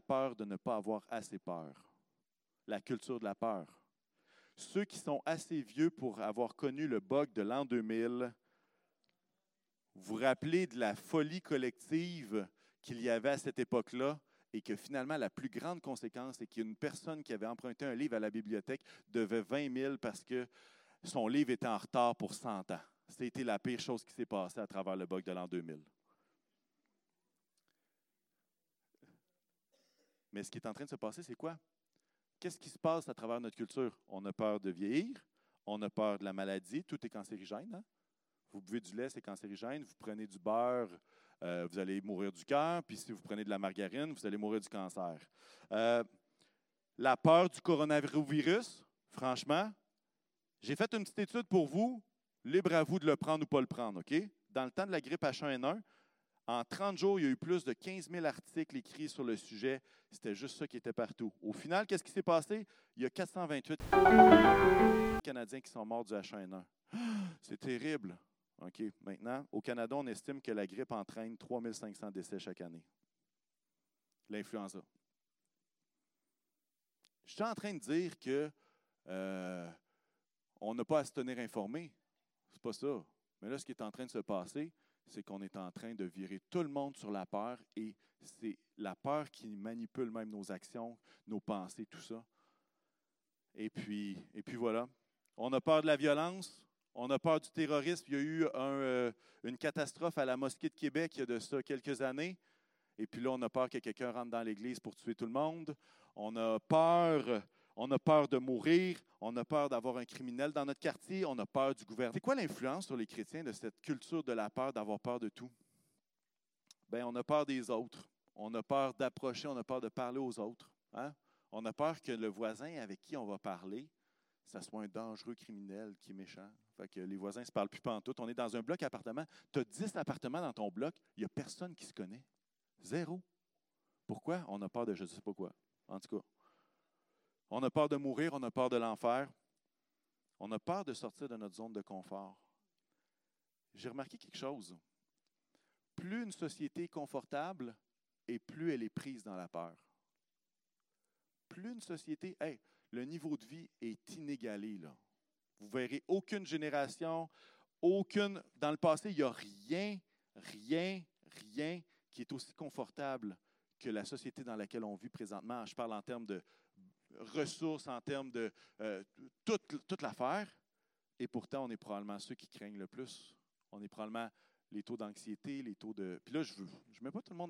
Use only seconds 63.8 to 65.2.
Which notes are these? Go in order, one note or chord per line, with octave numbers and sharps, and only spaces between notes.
F#3 G4 G5
F#4 F#5
A3
F#4 F#5
G2 E4 E5
G1 G4 G5
F#3
A3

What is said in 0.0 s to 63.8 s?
peur de ne pas avoir assez peur. La culture de la peur. Ceux qui sont assez vieux pour avoir connu le bug de l'an 2000, vous vous rappelez de la folie collective qu'il y avait à cette époque-là? Et que finalement, la plus grande conséquence, c'est qu'une personne qui avait emprunté un livre à la bibliothèque devait 20 000 parce que son livre était en retard pour 100 ans. C'était la pire chose qui s'est passée à travers le bug de l'an 2000. Mais ce qui est en train de se passer, c'est quoi? Qu'est-ce qui se passe à travers notre culture? On a peur de vieillir, on a peur de la maladie, tout est cancérigène. Hein? Vous buvez du lait, c'est cancérigène. Vous prenez du beurre, euh, vous allez mourir du cœur. Puis si vous prenez de la margarine, vous allez mourir du cancer. Euh, la peur du coronavirus, franchement, j'ai fait une petite étude pour vous. Libre à vous de le prendre ou pas le prendre, OK? Dans le temps de la grippe H1N1, en 30 jours, il y a eu plus de 15 000 articles écrits sur le sujet. C'était juste ça qui était partout. Au final, qu'est-ce qui s'est passé? Il y a 428